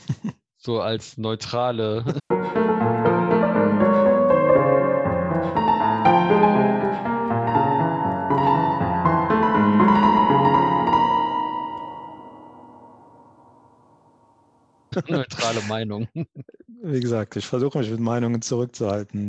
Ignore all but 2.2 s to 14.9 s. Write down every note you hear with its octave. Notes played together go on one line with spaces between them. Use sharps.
F#3 A#4
A3
A4
A#2
F3 A#4
A3
D5
G#2
F#3 C#5
B3 C#5
D#3 C5
D5
C#3 C#5
F#3
F2
E3
A3 A#5
A5
A2
F3 G5
G#3
G#5
C3
G3
A#3
A#2
A#5
C#3 A5
E3
F#2
C#3 B5
A#5
A5
E3 A#5
F2
E3 C6
A3
B5
G#2
F#3 C6
B5
A#5
A3 B5
B5
C#3
A#5
F3 B5
A#3
A#5
B5